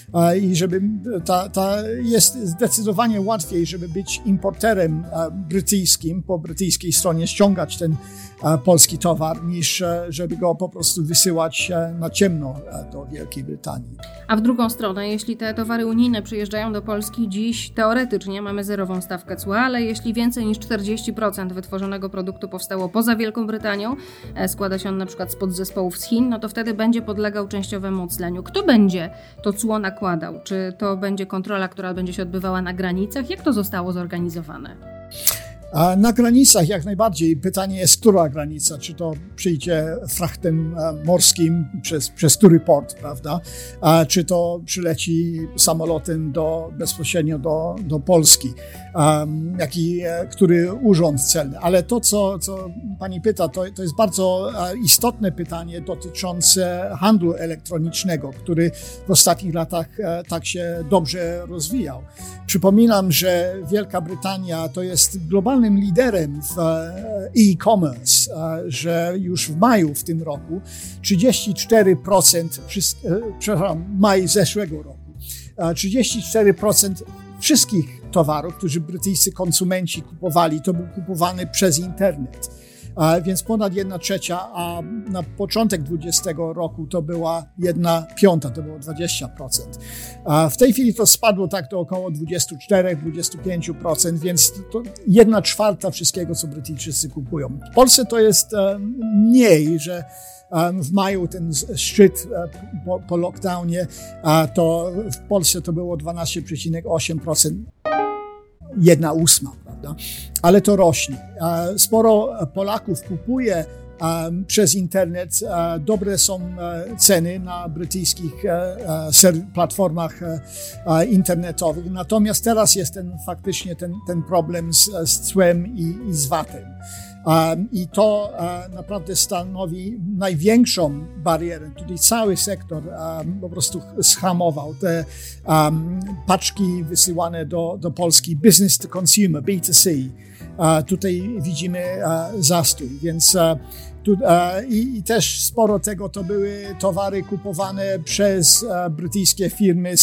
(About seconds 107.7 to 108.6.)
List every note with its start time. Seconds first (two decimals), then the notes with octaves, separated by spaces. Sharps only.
107.85 D#5
107.92 G5
107.98 G#4